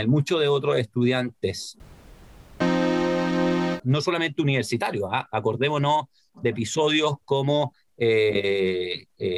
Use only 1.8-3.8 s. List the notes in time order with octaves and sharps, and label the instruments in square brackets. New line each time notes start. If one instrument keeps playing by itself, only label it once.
[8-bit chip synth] F3 C4 D#4